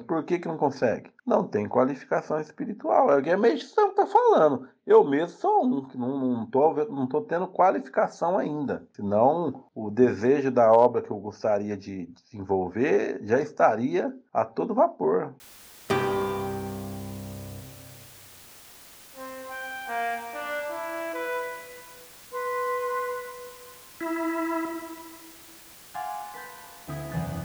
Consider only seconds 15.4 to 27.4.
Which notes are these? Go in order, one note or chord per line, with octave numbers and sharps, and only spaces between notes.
C2 G2 G4
C4
G5
A#3
D4
E4
B4
B4 C6
E4
F5 F#5 G#5 C6 D6 A6
B4 A5 G6
D2 C4 E4 D#6 G#6
F#1 E2 C3 E3 F#6 A6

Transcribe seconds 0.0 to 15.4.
Por que, que não consegue? Não tem qualificação espiritual. É o que Meixo Sama está falando. Eu mesmo sou um que não estou não tô tendo qualificação ainda. Senão, o desejo da obra que eu gostaria de desenvolver já estaria a todo vapor.